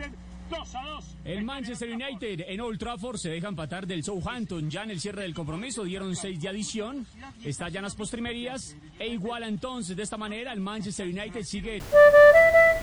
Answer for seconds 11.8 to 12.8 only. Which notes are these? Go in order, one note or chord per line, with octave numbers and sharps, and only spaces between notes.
D5
D5
E5
E5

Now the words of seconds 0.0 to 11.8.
El Manchester United en Old Trafford se deja empatar del Southampton ya en el cierre del compromiso, dieron seis de adición, está ya en las postrimerías e igual entonces de esta manera el Manchester United sigue